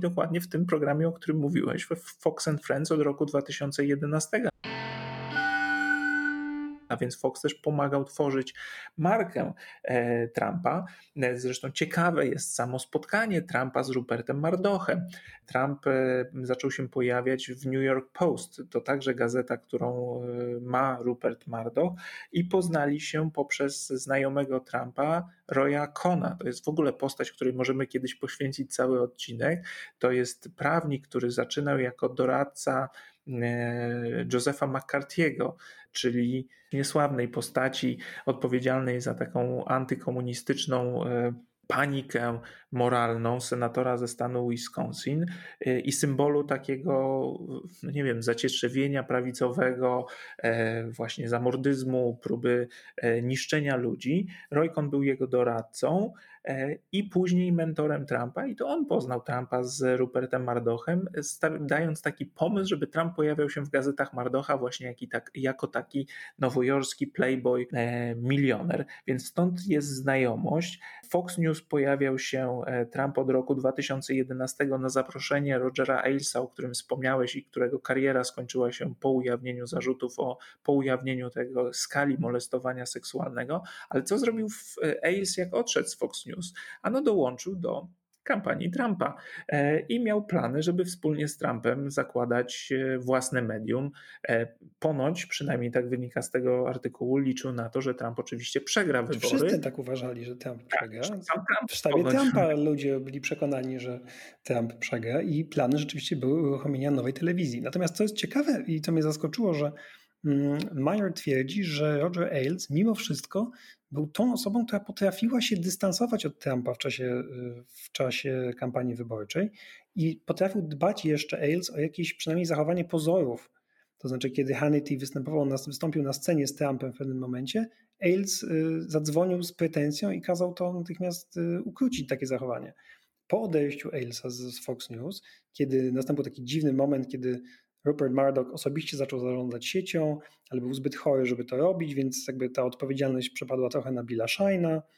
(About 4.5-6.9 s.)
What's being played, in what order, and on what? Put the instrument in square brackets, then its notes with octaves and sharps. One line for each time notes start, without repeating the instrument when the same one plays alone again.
[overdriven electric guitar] C3 A3
[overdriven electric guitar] D4 G5 [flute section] F#6